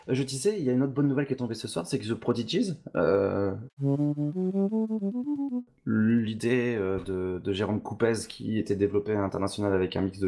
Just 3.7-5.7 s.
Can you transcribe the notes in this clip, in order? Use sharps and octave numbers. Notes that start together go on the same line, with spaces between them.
C#3
D3
D3
F#3
G3
A3
A3
G3
B3
D4
C#4
B3